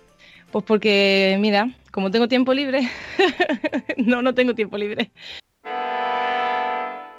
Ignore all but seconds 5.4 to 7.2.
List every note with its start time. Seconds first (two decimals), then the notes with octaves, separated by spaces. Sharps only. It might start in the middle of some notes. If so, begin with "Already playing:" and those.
5.65 D3 G3 A#3 B3 E4 A4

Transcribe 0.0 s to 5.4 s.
Pues porque, mira, como tengo tiempo libre, no, no tengo tiempo libre,